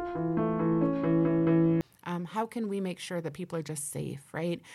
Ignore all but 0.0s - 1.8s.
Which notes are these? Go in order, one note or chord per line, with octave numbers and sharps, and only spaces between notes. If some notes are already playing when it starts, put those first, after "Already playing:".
Already playing: F4
E3
A3
E3
C#4
E3
E3
E3